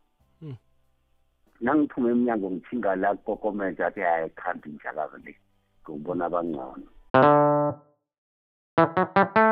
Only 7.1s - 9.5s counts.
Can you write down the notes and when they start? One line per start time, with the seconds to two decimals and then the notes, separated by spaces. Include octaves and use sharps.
7.14 C3
7.23 D3
8.78 E3
8.97 F#3
9.16 G3
9.36 A3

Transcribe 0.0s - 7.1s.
Mm. nangiphume emnyango ngithinga la kukokomenje athi hayi khambi njakazi le. Ngibona abangcono.